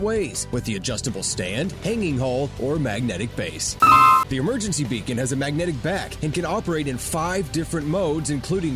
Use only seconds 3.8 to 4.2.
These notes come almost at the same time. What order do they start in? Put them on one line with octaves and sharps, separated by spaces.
E6 D#6 C6